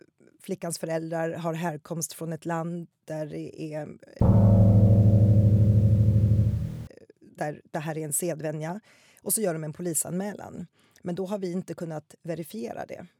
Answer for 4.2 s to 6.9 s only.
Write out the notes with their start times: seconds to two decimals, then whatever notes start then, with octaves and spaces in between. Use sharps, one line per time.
4.21 D#1 G#2 F#3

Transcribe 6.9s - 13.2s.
där det här är en sedvänja. Och så gör de en polisanmälan. Men då har vi inte kunnat verifiera det.